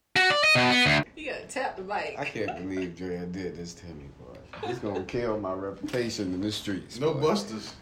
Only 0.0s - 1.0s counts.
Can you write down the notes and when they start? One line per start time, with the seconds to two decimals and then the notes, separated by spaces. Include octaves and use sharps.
0.16 F#4
0.30 D5
0.44 D#5
0.55 B2
0.71 B3
0.86 D2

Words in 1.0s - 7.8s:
You gotta tap the mic. I can't believe Dre did this to me, boy. He's gonna kill my reputation in the streets. No boy. busters.